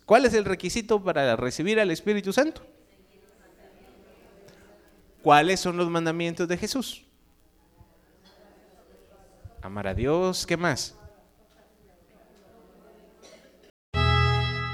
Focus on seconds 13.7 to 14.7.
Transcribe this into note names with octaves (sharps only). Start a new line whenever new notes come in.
E2 B2 G#4 E5